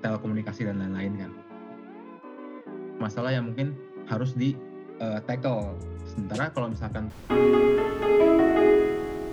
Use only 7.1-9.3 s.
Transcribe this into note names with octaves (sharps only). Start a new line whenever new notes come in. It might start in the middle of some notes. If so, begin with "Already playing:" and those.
B2 G#4
G#4
A4
G#4
E4
F#4
G#4